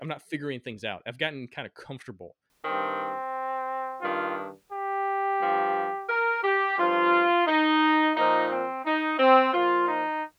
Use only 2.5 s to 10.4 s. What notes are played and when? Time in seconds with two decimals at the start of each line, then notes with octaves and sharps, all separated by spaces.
2.64 G2 D#3 C4
4.02 G2 D#3 F4
4.71 G4
5.40 G2 F3
6.09 A#4
6.43 G4
6.78 G2 F3 F4
7.47 D#4
8.16 A#2 F3 D#4
8.50 C4
8.85 D#4
9.19 C4
9.53 A#2 F3 F4
9.88 D#4